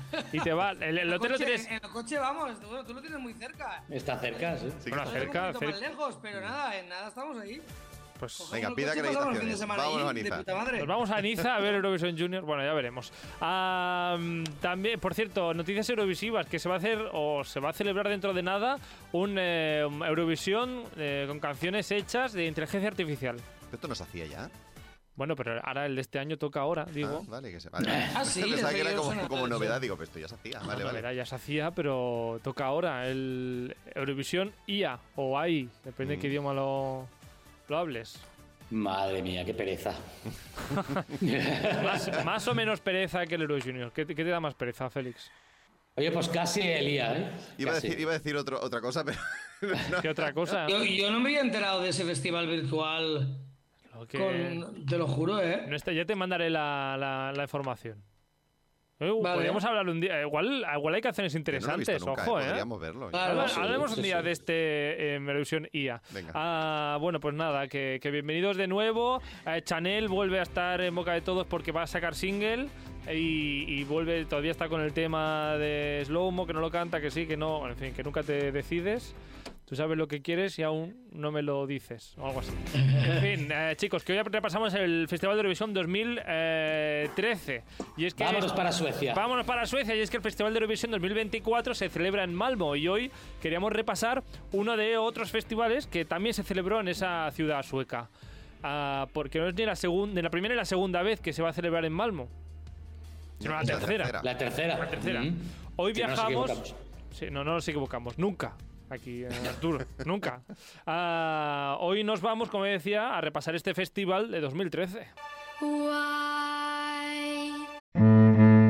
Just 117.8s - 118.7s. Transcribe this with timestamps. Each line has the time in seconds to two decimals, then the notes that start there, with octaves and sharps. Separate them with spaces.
117.96 A2
118.37 A2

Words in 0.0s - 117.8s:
Y te va. El, el En hotel lo coche- tienes. En el coche vamos. Bueno, tú lo tienes muy cerca. Está cerca, sí. Sí, Bueno, cerca, un poquito más cerca. lejos, pero nada, en nada estamos ahí. Pues Cogemos Venga, pida coche acreditaciones. semana Vámonos ahí, a Niza. De puta madre. nos vamos a Niza a ver Eurovision Junior. Bueno, ya veremos. También, por cierto, noticias eurovisivas que se va a hacer o se va a celebrar dentro de nada un eh, Eurovisión eh, con canciones hechas de inteligencia artificial. Esto no se hacía ya. Bueno, pero ahora el de este año toca ahora, digo. Ah, vale, que se. Vale. Ah, sí, Pensaba que era como, novedad. Digo, pero esto ya se hacía. Vale, No, vale. verá, ya se hacía, pero toca ahora el Eurovisión IA o AI, depende de qué Mm. idioma lo, lo hables. Madre mía, qué pereza. Más, más o menos pereza que el Euro Junior. ¿Qué, te- qué te da más pereza, Félix? Oye, pues casi el IA, ¿eh? Iba a decir, iba a decir otro- otra cosa, pero. no. ¿Qué otra cosa? Yo, yo no me había enterado de ese festival virtual. Que- Con, te lo juro, ¿eh? no está- ya te mandaré la, la- la información. Eh, Vale. Podríamos hablar un día. Igual, igual hay canciones no interesantes, visto nunca, ojo, eh, ¿eh? Podríamos verlo. Habla- sí, Hablemos sí, un día sí. de este eh, Eurovisión IA. Venga. Ah, bueno, pues nada, que, que bienvenidos de nuevo. Eh, Chanel vuelve a estar en boca de todos porque va a sacar single. Y, y vuelve, todavía está con el tema de Slowmo, que no lo canta, que sí, que no, en fin, que nunca te decides. Tú sabes lo que quieres y aún no me lo dices, o algo así. En fin, eh, chicos, que hoy repasamos el Festival de Eurovisión 2013. Y es que Vámonos para Suecia. Vámonos para Suecia y es que el Festival de Eurovisión 2024 se celebra en Malmo y hoy queríamos repasar uno de otros festivales que también se celebró en esa ciudad sueca. Ah, porque no es ni la, segun- ni la primera ni la segunda vez que se va a celebrar en Malmo, sino la tercera. tercera. La tercera. La tercera. Mm. Hoy Que no nos viajamos. equivocamos. sí, no, no nos equivocamos. Nunca. Aquí en Arturo. nunca. Ah, hoy nos vamos, como decía, a repasar este festival de 2013. Why,